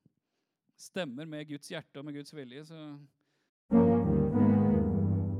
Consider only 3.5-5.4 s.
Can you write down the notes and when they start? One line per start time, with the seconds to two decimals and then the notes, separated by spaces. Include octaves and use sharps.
3.71 G2 F3 A#3 C#4
4.03 D2 D#3 G3
4.34 G#2 D#3 G#3 A#3 B3
4.73 E2 G2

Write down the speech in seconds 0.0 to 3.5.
stemmer med Guds hjerte og med Guds vilje. Så,